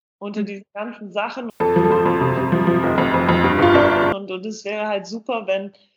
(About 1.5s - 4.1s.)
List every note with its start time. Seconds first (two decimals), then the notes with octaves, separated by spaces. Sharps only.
1.60 F2 A4
1.76 F3
1.85 A4
1.90 F2 C5
2.06 F2
2.21 C3
2.37 C3
2.52 F3
2.67 F3
2.83 F1
2.98 F2
3.14 F2
3.29 F2
3.44 G2
3.59 G1 F4
3.74 G1 D4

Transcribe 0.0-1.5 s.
unter mhm. diesen ganzen Sachen.